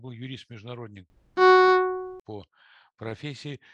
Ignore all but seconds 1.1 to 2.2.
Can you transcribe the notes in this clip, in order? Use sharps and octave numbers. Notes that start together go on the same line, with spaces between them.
F#4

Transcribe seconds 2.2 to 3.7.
по профессии,